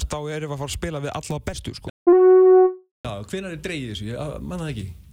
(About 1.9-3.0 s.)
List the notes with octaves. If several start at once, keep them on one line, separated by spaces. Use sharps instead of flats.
F4
F#4